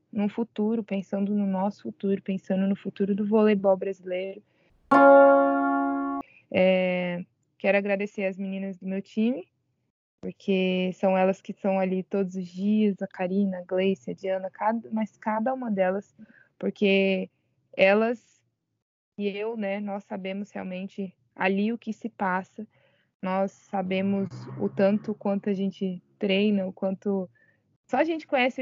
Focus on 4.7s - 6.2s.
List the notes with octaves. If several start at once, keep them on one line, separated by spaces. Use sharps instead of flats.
C#4 F4